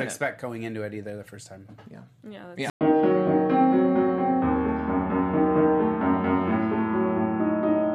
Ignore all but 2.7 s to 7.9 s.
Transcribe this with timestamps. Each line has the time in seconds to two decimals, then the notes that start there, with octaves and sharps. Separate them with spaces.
2.81 D#3
3.03 F#3
3.27 D#3
3.50 C4
3.73 F#3
3.95 F#3
4.18 C4
4.42 D#2
4.65 A3
4.88 F#2
5.10 F#2
5.33 D#3
5.56 D#3
5.80 A3
6.01 F#2
6.24 F#2
6.47 A2
6.71 A3
6.93 F#3
7.16 A2
7.40 D#4
7.63 D#4